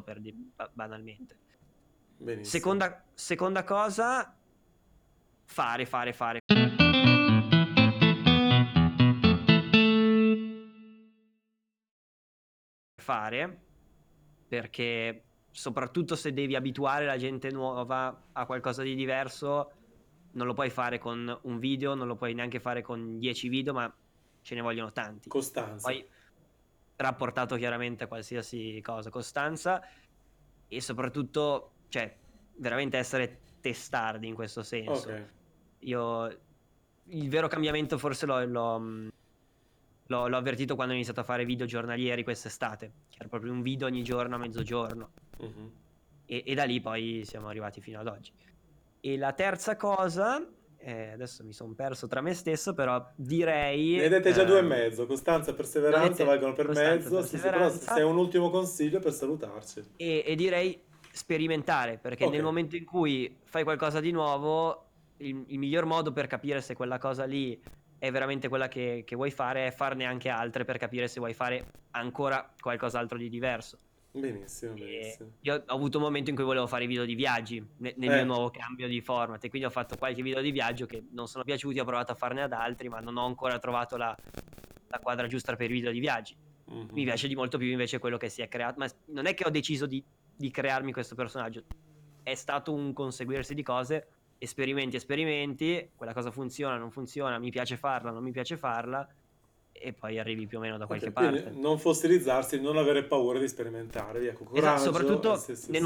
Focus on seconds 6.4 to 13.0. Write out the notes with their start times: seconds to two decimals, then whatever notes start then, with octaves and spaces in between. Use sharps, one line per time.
6.51 G#3
6.55 B2 A3
6.80 E2 D4
6.93 C4
7.04 B2 D4
7.28 A2
7.52 E3
7.77 A2 C4
8.02 E3 A3
8.26 E2 B3
8.51 B2
8.76 E2
9.00 B2
9.24 F2 A3
9.49 E3 A3
9.74 A3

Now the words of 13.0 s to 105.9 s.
fare, perché soprattutto se devi abituare la gente nuova a qualcosa di diverso, non lo puoi fare con un video, non lo puoi neanche fare con 10 video, ma ce ne vogliono tanti. Costanza. Poi rapportato chiaramente a qualsiasi cosa, costanza e soprattutto, cioè, veramente essere testardi in questo senso. Ok. Io il vero cambiamento forse l'ho, l'ho, l'ho, l'ho avvertito quando ho iniziato a fare video giornalieri quest'estate, che era proprio un video ogni giorno a mezzogiorno. Mhm. E, e da lì poi siamo arrivati fino ad oggi. E la terza cosa, eh, adesso mi sono perso tra me stesso, però direi... Dette già due e ehm, mezzo, costanza e perseveranza valgono per costanza mezzo, sì, sì, però se hai un ultimo consiglio per salutarci. e, e direi sperimentare, perché Ok. nel momento in cui fai qualcosa di nuovo, il, il miglior modo per capire se quella cosa lì è veramente quella che, che vuoi fare è farne anche altre per capire se vuoi fare ancora qualcos'altro di diverso. Benissimo, benissimo. io ho avuto un momento in cui volevo fare i video di viaggi ne- nel Eh. mio nuovo cambio di format e quindi ho fatto qualche video di viaggio che non sono piaciuti, ho provato a farne ad altri, ma non ho ancora trovato la, la quadra giusta per i video di viaggi. Mhm. Mi piace di molto più invece quello che si è creato, ma non è che ho deciso di, di crearmi questo personaggio, è stato un conseguirsi di cose, esperimenti, esperimenti, quella cosa funziona, non funziona, mi piace farla, non mi piace farla e poi arrivi più o meno da qualche parte. non fossilizzarsi, non avere paura di sperimentare, via, con Esatto, coraggio. soprattutto eh, sì, sì, nel sì.